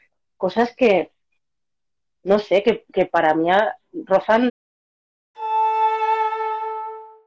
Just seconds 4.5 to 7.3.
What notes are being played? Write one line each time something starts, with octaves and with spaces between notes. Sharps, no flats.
A4 A5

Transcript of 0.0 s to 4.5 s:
cosas que, no sé, que, que para mí rozan